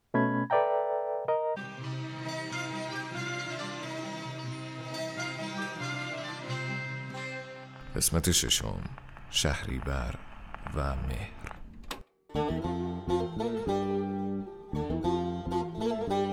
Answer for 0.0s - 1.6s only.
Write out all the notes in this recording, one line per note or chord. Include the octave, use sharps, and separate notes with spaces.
B2 A3 C#4 B5 G#6
A4 B4 D5 E5 G5 A#5
A#4 D#5 A#5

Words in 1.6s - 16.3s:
قسمت ششم شهریور و مهر.